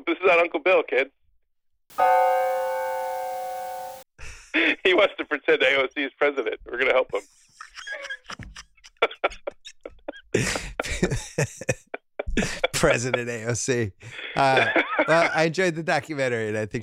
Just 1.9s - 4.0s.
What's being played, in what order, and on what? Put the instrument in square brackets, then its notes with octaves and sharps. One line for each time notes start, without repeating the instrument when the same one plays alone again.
[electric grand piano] C5 C#5 F#5 G5 A5 D#6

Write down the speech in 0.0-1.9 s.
This is not Uncle Bill, kids.